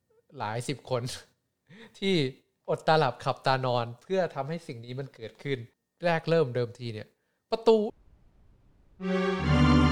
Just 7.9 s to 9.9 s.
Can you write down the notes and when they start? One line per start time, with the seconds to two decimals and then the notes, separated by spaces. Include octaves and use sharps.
8.98 F#3 G4 C#5
9.37 D#2 D3 B3 D5 C6 F6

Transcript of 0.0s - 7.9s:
หลายสิบคนที่อดตาหลับขับตานอน เพื่อทำให้สิ่งนี้มันเกิดขึ้นแรกเริ่มเดิมทีเนี่ยประตู